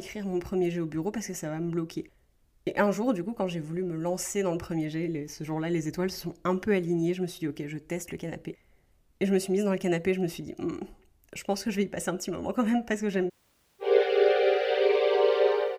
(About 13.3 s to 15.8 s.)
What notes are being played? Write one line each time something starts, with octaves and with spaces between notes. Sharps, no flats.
G4 G#4 A#4 C5 D5 F#5